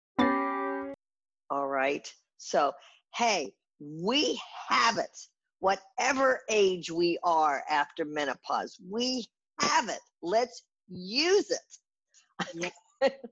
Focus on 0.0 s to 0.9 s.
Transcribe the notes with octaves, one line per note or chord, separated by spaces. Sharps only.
B3 C#4 G4 B5 D6 A6 A#6 C7